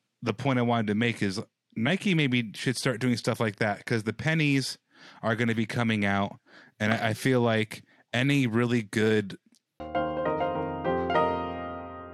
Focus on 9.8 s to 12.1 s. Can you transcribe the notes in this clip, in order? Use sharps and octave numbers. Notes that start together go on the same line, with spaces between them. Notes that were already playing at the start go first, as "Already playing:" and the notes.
Already playing: D#2 D#3 C5 F5
D#2 D#3 C5 F5
C5
F2 D#3 A#4 D#5
C5 F5
F2 D#3 A#4
F2 F3 G4 C5
F5
F2 F3 A#4 D#5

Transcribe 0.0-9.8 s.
the point I wanted to make is Nike maybe should start doing stuff like that because the pennies are going to be coming out. And I, I feel like any really good,